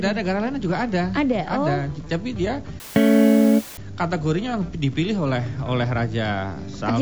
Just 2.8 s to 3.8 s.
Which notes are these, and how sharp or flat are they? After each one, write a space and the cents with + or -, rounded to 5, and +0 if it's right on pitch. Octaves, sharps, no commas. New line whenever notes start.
A3 +0 C#4 +10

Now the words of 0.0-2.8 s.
Dari negara lain juga ada. Ada. Oh. Ada. Tapi dia